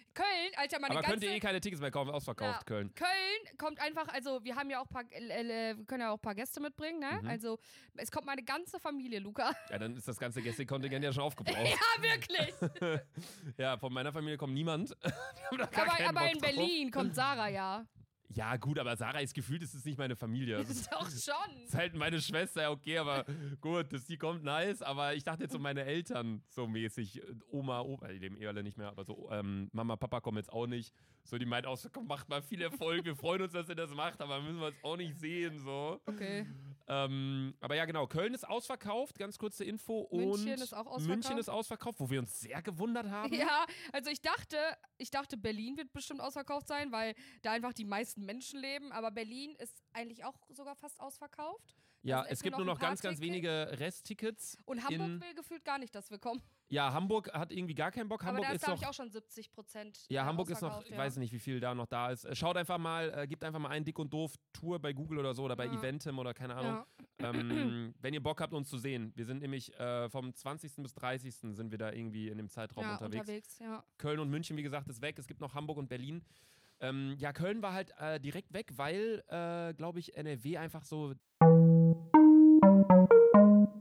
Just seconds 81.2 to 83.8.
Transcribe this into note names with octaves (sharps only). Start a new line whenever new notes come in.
E3
D#4
G3
F#3
A#4
G#3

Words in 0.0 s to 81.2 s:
Köln, Alter, meine Aber ganze... könnt ihr eh keine Tickets mehr kaufen, ausverkauft, Ja, Köln. Köln kommt einfach, also wir haben ja auch paar, äh, äh, wir können ja auch ein paar Gäste mitbringen, ne? Mhm. Also es kommt meine ganze Familie, Luca. Ja, dann ist das ganze Gästekontingent ja schon aufgebraucht. ja, wirklich. ja, von meiner Familie kommt niemand. Aber aber in. Berlin kommt Sarah ja. Ja, gut, aber Sarah ist gefühlt, es ist nicht meine Familie. Das ist, Doch schon. ist halt meine Schwester, ja, okay, aber gut, dass die kommt, nice. Aber ich dachte jetzt so meine Eltern so mäßig. äh, Oma, Opa, die leben eh alle nicht mehr, aber so ähm, Mama, Papa kommen jetzt auch nicht. So, die meint auch so, komm, macht mal viel Erfolg. Wir freuen uns, dass ihr das macht, aber müssen wir es auch nicht sehen, so. Okay. Ähm, aber ja, genau. Köln ist ausverkauft, ganz kurze Info. Und München ist auch ausverkauft. München ist ausverkauft, wo wir uns sehr gewundert haben. Ja, also ich dachte, ich dachte, Berlin wird bestimmt ausverkauft sein, weil da einfach die meisten Menschen leben. Aber Berlin ist eigentlich auch sogar fast ausverkauft. Ja, es gibt nur noch noch ein ganz, ganz wenige Resttickets. Und Hamburg will gefühlt gar nicht, dass wir kommen. Ja, Hamburg hat irgendwie gar keinen Bock. Aber Hamburg da ist, glaube ich, auch schon 70 Prozent. Ja, äh, Hamburg ist noch, ich ja. weiß nicht, wie viel da noch da ist. Schaut einfach mal, äh, gebt einfach mal ein Dick und Doof Tour bei Google oder so oder bei Ja. Eventim oder keine Ahnung. Ähm, wenn ihr Bock habt, uns zu sehen. Wir sind nämlich äh, vom 20. bis 30. sind wir da irgendwie in dem Zeitraum Ja, unterwegs. unterwegs, ja. Köln und München, wie gesagt, ist weg. Es gibt noch Hamburg und Berlin. Ähm, ja, Köln war halt äh, direkt weg, weil, äh, glaube ich, NRW einfach so,